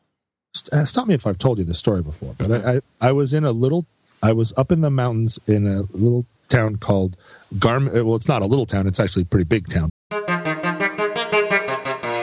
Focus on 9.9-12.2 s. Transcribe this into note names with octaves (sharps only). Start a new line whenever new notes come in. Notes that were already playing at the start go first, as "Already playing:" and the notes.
G#3
F3
D#3
F3
G3
G#3
A#3
G#3
G3
C3
C3
A#2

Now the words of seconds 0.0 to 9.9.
st- uh, Stop me if I've told you this story before, but I, I, I was in a little. I was up in the mountains in a little town called Garm. uh, Well, it's not a little town; it's actually a pretty big town.